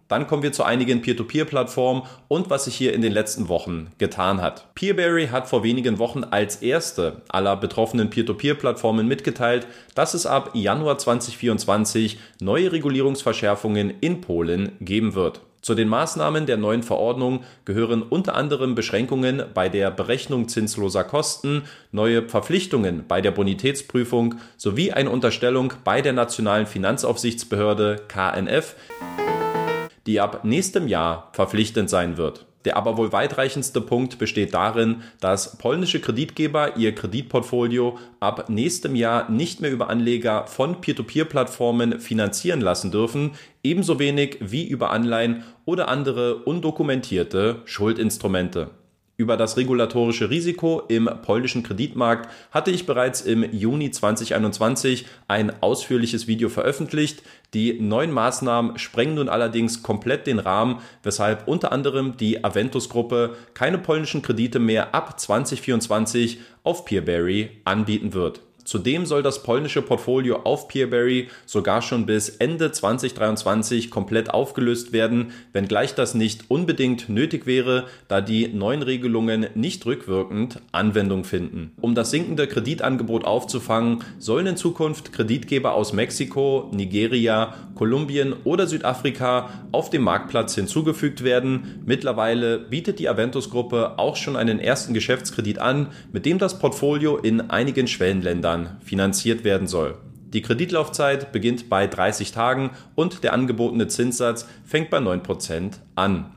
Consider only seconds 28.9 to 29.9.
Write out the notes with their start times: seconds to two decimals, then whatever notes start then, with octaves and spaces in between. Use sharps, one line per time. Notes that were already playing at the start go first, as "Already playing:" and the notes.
Already playing: A#4
29.01 F2
29.18 G#4
29.27 E3 A4
29.41 A4
29.54 E3 A4
29.67 A#4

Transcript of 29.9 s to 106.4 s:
die ab nächstem Jahr verpflichtend sein wird. Der aber wohl weitreichendste Punkt besteht darin, dass polnische Kreditgeber ihr Kreditportfolio ab nächstem Jahr nicht mehr über Anleger von Peer-to-Peer-Plattformen finanzieren lassen dürfen, ebenso wenig wie über Anleihen oder andere undokumentierte Schuldinstrumente. Über das regulatorische Risiko im polnischen Kreditmarkt hatte ich bereits im Juni 2021 ein ausführliches Video veröffentlicht. Die neuen Maßnahmen sprengen nun allerdings komplett den Rahmen, weshalb unter anderem die Aventus-Gruppe keine polnischen Kredite mehr ab 2024 auf Peerberry anbieten wird. Zudem soll das polnische Portfolio auf Peerberry sogar schon bis Ende 2023 komplett aufgelöst werden, wenngleich das nicht unbedingt nötig wäre, da die neuen Regelungen nicht rückwirkend Anwendung finden. Um das sinkende Kreditangebot aufzufangen, sollen in Zukunft Kreditgeber aus Mexiko, Nigeria, Kolumbien oder Südafrika auf dem Marktplatz hinzugefügt werden. Mittlerweile bietet die Aventus-Gruppe auch schon einen ersten Geschäftskredit an, mit dem das Portfolio in einigen Schwellenländern Jahren finanziert werden soll. Die Kreditlaufzeit beginnt bei 30 Tagen und der angebotene Zinssatz fängt bei 9% an.